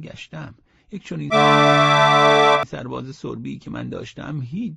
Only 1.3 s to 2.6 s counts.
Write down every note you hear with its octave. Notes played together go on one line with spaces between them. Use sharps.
D3 A3 E5 D6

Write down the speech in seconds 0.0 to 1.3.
گشتم. یک چون این